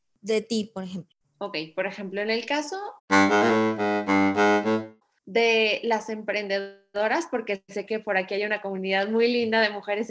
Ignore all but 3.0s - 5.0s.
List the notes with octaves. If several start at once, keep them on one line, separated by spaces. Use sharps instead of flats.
G2
G#2
A#2
A2
G#2
G2
G#2
A2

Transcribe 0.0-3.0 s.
de ti, por ejemplo? Ok, por ejemplo, en el caso